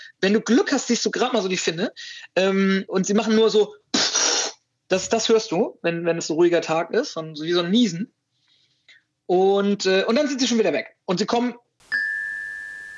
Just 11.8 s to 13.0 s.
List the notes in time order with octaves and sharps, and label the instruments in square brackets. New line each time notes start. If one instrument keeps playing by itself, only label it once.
[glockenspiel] G#6 A6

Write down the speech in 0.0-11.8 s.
Wenn du Glück hast, siehst du gerade mal so die Finne. Ähm, und sie machen nur so, das, das hörst du, wenn, wenn es so ruhiger Tag ist, so wie so ein Niesen. Und, äh, und dann sind sie schon wieder weg. Und sie kommen